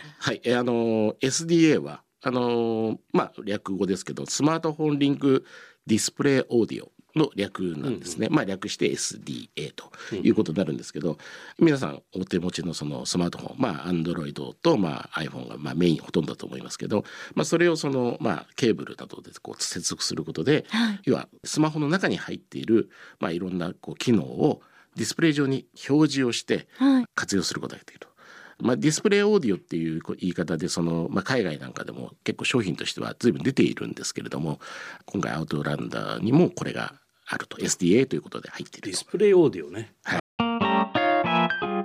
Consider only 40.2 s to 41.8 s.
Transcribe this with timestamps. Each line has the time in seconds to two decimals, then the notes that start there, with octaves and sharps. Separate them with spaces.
40.40 A#3
40.61 G3 A3 C#4 G4 A#5
40.95 D#4 F4 C#5 F5
41.24 F3 A#3 B4 E5 G#5
41.50 G6
41.62 G3 C#4 F4 G#4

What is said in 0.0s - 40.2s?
はい。えあの、SDA は、あの、まあ、略語ですけど、スマートフォンリンク ディスプレイオーディオの略なんですね。まあ、略して SDA ということになるんですけど、皆さんお手持ちのそのスマートフォン、まあ、Android と、まあ、iPhone が、まあ、メインほとんどだと思いますけど、まあ、それをその、まあ、ケーブルなどでこう接続することで、要は、スマホの中に入っている、まあ、いろんなこう機能をディスプレイ上に表示をしてはい活用することができると。まあ、ディスプレイオーディオっていう言い方でその、まあ、海外なんかでも結構商品としては随分出ているんですけれども今回アウトランダーにもこれがあると。SDA ということで入っていると。ディスプレイオーディオね、はい。